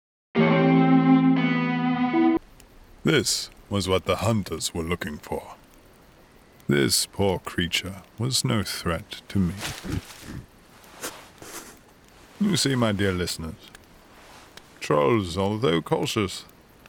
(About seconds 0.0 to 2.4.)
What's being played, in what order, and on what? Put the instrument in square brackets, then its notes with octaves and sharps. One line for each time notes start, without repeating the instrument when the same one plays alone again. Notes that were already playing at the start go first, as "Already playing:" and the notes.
[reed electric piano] E3 A3 G4 [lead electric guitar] A#3 C#5
[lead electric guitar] C4
B3
[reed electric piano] E4